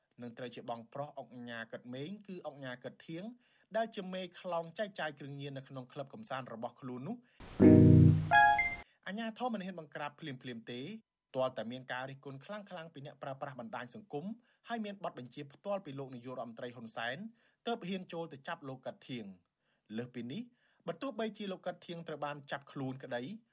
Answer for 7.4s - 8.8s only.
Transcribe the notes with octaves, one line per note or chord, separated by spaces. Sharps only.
G2 B2 D#3
F5 G#5 G#6
C7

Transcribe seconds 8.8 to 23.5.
អាជ្ញាធរមិនហ៊ានបង្ក្រាបភ្លាមភ្លាមទេទាល់តែមានការរិះគន់ខ្លាំងខ្លាំងពីអ្នកប្រើប្រាស់បណ្ដាញសង្គមហើយមានបទបញ្ជាផ្ទាល់ពីលោកនាយករដ្ឋមន្ត្រីហ៊ុនសែនទើបហ៊ានចូលទៅចាប់លោកកាត់ធៀងលើសពីនេះបើទោះបីជាលោកកាត់ធៀងត្រូវបានចាប់ខ្លួនក្តី